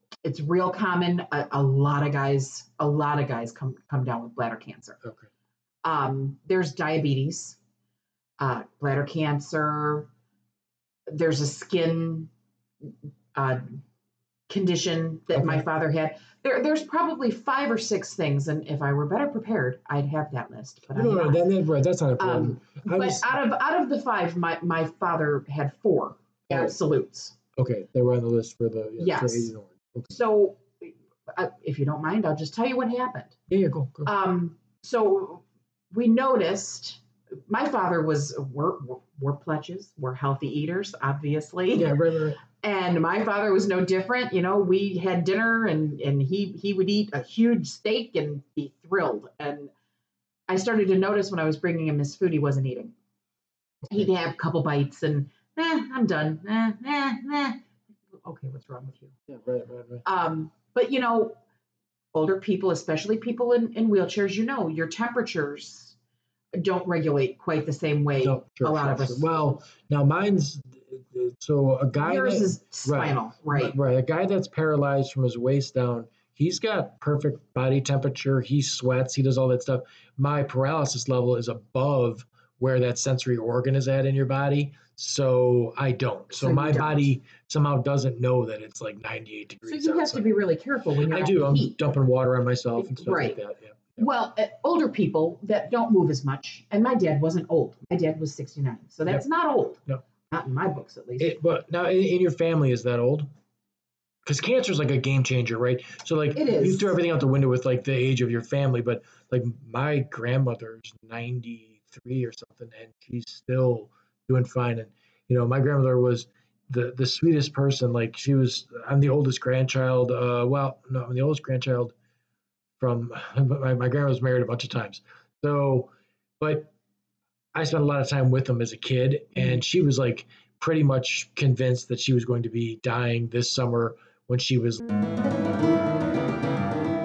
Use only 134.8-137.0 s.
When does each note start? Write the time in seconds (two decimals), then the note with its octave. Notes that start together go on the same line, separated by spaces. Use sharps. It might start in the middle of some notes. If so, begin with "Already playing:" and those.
Already playing: A#3
134.89 G#2
135.02 E3
135.17 G#2 B3
135.24 C#4
135.31 E3 D#4
135.45 G2 E4
135.53 G4
135.59 D#3 E4
135.73 G2
135.86 D#3
136.00 E2 D#4
136.14 C#3 E3 G4
136.28 E2 G4
136.42 C#3 E3
136.57 G2
136.71 D#3
136.84 E4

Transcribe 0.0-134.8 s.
it's real common. A, a lot of guys, a lot of guys come come down with bladder cancer. okay. Um, there's diabetes, uh, bladder cancer. There's a skin uh, condition that my father had. There, there's probably five or six things, and if I were better prepared, I'd have that list. But I'm No, no, not. that, right, that's not important. Um, but was- out of out of the five, my my father had four Oh. salutes. okay, they were on the list for the yeah, for Yes. Agent Okay. So, uh, if you don't mind, I'll just tell you what happened. Yeah, yeah, go, go. Um, so we noticed my father was we're, we're, we're we're healthy eaters, obviously. yeah, right, right. And my father was no different. You know, we had dinner and and he he would eat a huge steak and be thrilled. And I started to notice when I was bringing him his food, he wasn't eating. He'd have a couple bites and eh, I'm done. Eh, eh, eh. Okay, what's wrong with you? Yeah, right, right, right. Um, but you know, older people, especially people in, in wheelchairs, you know, your temperatures don't regulate quite the same way. No, sure, a lot sure, of us- sure. Well, now mine's so a guy Yours that, is spinal, right? right, a guy that's paralyzed from his waist down. He's got perfect body temperature. He sweats. He does all that stuff. My paralysis level is above where that sensory organ is at in your body. So I don't. So, So my don't. body somehow doesn't know that it's like 98 degrees. So you have to be really careful when you're I do. I'm heat. dumping water on myself and stuff Right. like that. Yeah. Well, uh, older people that don't move as much, and my dad wasn't old. My dad was 69, so that's not old. No. Not in my books, at least. It, but now in, in your family, is that old? Because cancer is like a game changer, right? So like you throw everything out the window with like the age of your family, but like my grandmother's ninety three or something, and she's still doing fine. And you know, my grandmother was the the sweetest person. Like she was, I'm the oldest grandchild. Uh, well, no, I'm the oldest grandchild from my, my grandma was married a bunch of times. So, but I spent a lot of time with them as a kid, and she was like pretty much convinced that she was going to be dying this summer when she was